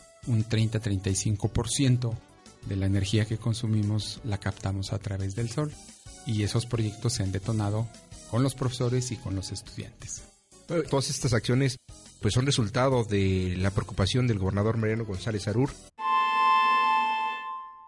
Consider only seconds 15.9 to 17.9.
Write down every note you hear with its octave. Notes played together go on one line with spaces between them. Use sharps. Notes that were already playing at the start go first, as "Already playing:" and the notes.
A5 C6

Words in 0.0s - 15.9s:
un 30-35% de la energía que consumimos la captamos a través del sol. Y esos proyectos se han detonado con los profesores y con los estudiantes. Todas estas acciones pues son resultado de la preocupación del gobernador Mariano González Arur